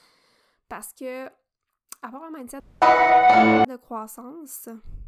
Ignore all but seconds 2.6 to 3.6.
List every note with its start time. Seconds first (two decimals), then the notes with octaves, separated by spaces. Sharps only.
2.82 E3 B4 D#5 F#5
3.29 A2 D4 F4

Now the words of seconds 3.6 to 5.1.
de croissance,